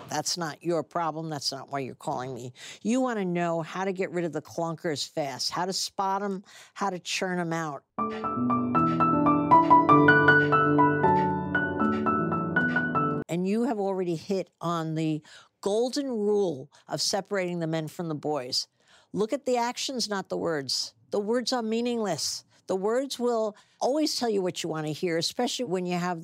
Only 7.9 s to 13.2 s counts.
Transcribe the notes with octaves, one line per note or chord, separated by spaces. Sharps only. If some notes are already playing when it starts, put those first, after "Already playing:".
A3 D6
E6
B2
D6
E3 E6
E6
D4
D6
E4 B5
B5
D3 D6
F#6
D3 F#6
E6
D3
B5
F#2 A5
D4
F#6
A2 E6
E6
E3
E6
B3 F#6
F#6
D3 E6